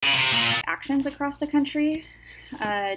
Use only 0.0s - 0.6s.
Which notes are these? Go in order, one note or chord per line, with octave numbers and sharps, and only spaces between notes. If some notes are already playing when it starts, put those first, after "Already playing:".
C#3
C3
A#2